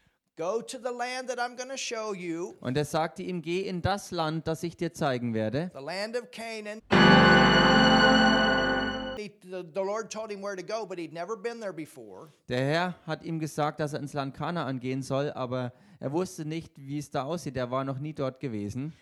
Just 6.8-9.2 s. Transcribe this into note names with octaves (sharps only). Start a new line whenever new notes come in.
G1 F3 G3 A3 C4 F#6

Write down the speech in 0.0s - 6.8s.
Go to the land that I'm going to show you, Und er sagte ihm, geh in das Land, das ich dir zeigen werde. the land of Canaan.